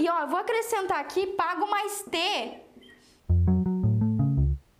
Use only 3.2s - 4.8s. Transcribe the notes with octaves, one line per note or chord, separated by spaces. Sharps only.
F2
F#3
F#3
A2
A3
C#3
C#2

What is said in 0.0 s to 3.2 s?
E ó, eu vou acrescentar aqui pago mais T.